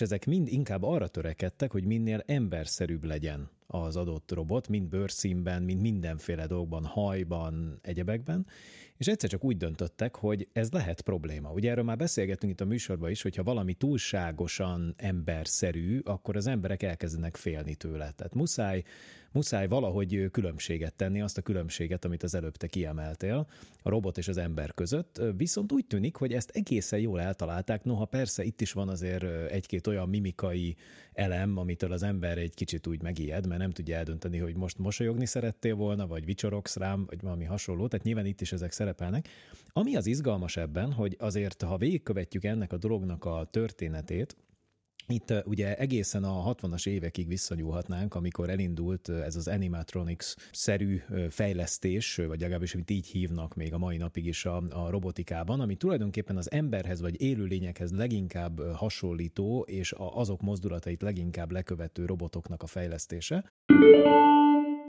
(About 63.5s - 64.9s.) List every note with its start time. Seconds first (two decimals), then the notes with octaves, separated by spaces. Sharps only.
63.70 D4
63.82 A4
63.94 D5
64.05 D4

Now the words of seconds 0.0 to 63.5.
ezek mind inkább arra törekedtek, hogy minél emberszerűbb legyen az adott robot, mind bőrszínben, mind mindenféle dolgban, hajban, egyebekben, és egyszer csak úgy döntöttek, hogy ez lehet probléma. Ugye erről már beszélgettünk itt a műsorban is, hogyha valami túlságosan emberszerű, akkor az emberek elkezdenek félni tőle. Tehát muszáj, muszáj valahogy különbséget tenni, azt a különbséget, amit az előbb te kiemeltél, a robot és az ember között. Viszont úgy tűnik, hogy ezt egészen jól eltalálták, noha persze itt is van azért egy-két olyan mimikai elem, amitől az ember egy kicsit úgy megijed, mert nem tudja eldönteni, hogy most mosolyogni szerettél volna, vagy vicsorogsz rám, vagy valami hasonló, tehát nyilván itt is ezek szerepelnek. Ami az izgalmas ebben, hogy azért, ha végigkövetjük ennek a dolognak a történetét, itt ugye egészen a 60-as évekig visszanyúlhatnánk, amikor elindult ez az animatronics-szerű fejlesztés, vagy legalábbis amit így hívnak még a mai napig is a, a robotikában, ami tulajdonképpen az emberhez vagy élőlényekhez leginkább hasonlító, és a, azok mozdulatait leginkább lekövető robotoknak a fejlesztése,